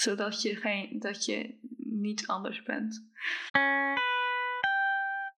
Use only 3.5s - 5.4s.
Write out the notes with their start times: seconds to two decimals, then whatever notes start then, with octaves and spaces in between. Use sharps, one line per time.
3.55 C#4
3.97 B4
4.64 G5